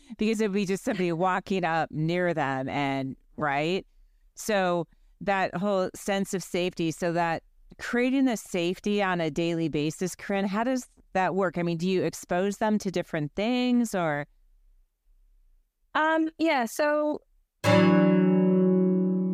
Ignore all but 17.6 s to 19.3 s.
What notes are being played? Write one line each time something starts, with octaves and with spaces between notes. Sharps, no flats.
E3 F#3 D4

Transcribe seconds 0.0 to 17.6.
because it'd be just somebody walking up near them, and right. So that whole sense of safety, so that creating the safety on a daily basis, Corinne, how does that work? I mean, do you expose them to different things or? Um. Yeah. So